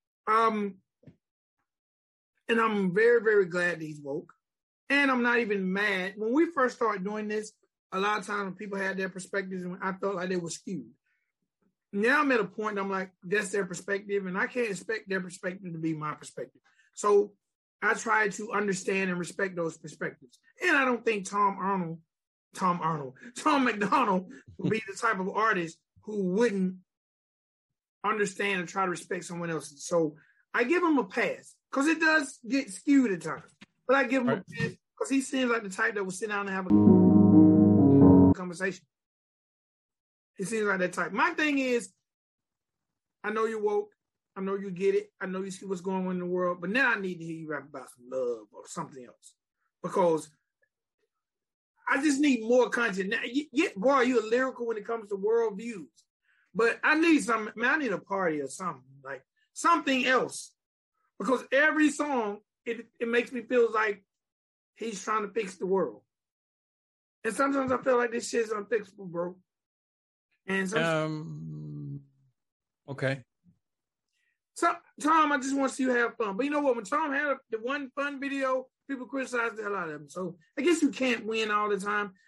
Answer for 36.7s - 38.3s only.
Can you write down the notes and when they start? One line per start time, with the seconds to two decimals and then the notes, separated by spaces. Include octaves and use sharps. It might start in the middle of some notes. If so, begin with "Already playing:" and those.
Already playing: G#2 D#3
36.87 F#3
37.09 G#2
37.32 D#3
37.55 G#2
37.78 C#3
38.01 F#2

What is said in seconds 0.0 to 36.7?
Um, and I'm very, very glad that he's woke. And I'm not even mad. When we first started doing this, a lot of times people had their perspectives and I felt like they were skewed now I'm at a point I'm like, that's their perspective, and I can't expect their perspective to be my perspective. So I try to understand and respect those perspectives. And I don't think Tom Arnold, Tom Arnold, Tom MacDonald would be the type of artist who wouldn't understand and try to respect someone else's. So I give him a pass because it does get skewed at times. But I give him right. a pass because he seems like the type that will sit down and have a